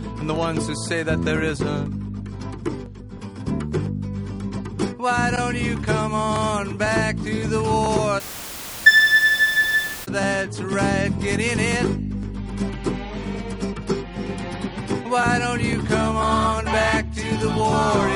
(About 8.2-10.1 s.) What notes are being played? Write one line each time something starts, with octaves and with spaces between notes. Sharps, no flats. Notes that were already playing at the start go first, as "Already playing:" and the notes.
A6